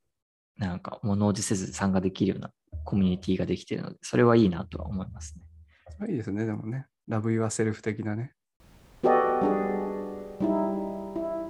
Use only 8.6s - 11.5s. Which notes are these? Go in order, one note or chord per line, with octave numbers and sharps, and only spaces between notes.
B3 F#4 G4 A4 D5 D#5
G3 D4 G#4
G3 D#4 E4
E4